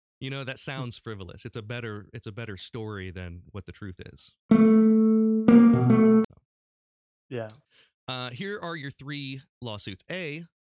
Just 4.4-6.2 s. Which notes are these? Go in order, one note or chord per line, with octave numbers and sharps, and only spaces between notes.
A3
A#3
B2
A3